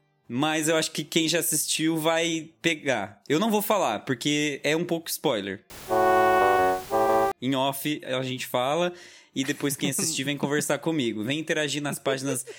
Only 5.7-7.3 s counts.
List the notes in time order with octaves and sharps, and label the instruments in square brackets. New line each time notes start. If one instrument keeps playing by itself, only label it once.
[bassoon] A2 [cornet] F#4
[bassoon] G2
F#2
[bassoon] A2 [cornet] G4
[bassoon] A2